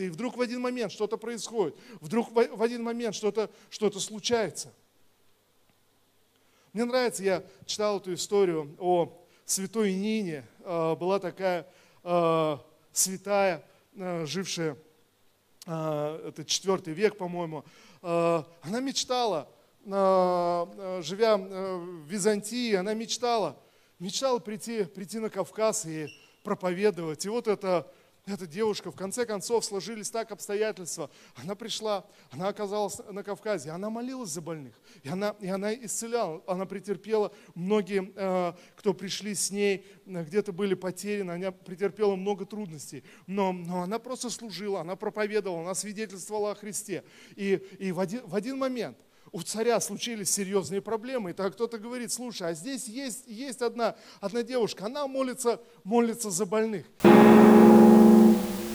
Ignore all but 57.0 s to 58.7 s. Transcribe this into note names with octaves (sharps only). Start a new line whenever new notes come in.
G3 A3 F4 G#4 B4 D#5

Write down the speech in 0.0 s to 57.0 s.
И вдруг в один момент что-то происходит. Вдруг в, в один момент что-то что случается. Мне нравится, я читал эту историю о святой Нине э, была такая э, святая, э, жившая, это четвертый век, по-моему, она мечтала, живя в Византии, она мечтала, мечтала прийти, прийти на Кавказ и проповедовать. И вот это эта девушка, в конце концов, сложились так обстоятельства. Она пришла, она оказалась на Кавказе, она молилась за больных, и она, и она исцеляла, она претерпела, многие, э, кто пришли с ней, э, где-то были потеряны, она претерпела много трудностей, но, но она просто служила, она проповедовала, она свидетельствовала о Христе. И, и в, один, в один момент у царя случились серьезные проблемы, и так кто-то говорит, слушай, а здесь есть, есть одна, одна девушка, она молится, молится за больных.